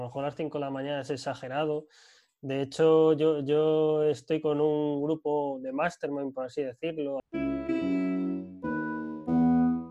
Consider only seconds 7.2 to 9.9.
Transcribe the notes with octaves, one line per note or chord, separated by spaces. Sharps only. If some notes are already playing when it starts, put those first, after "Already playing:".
C#2 E4
C3 E4
F#2
D#2 B4
E2 B3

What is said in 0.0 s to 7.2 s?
mejor a las 5 de la mañana es exagerado. De hecho, yo, yo estoy con un grupo de mastermind, por así decirlo.